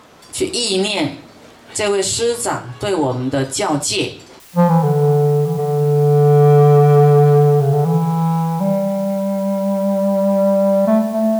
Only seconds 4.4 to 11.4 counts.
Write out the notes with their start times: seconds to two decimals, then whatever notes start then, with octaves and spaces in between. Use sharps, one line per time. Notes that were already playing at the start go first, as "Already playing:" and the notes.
4.56 F3
4.69 E3
4.83 D3
5.46 E3
5.58 D3
7.61 C#3
7.73 D3
7.85 E3
8.60 G3
10.87 A3
11.12 A3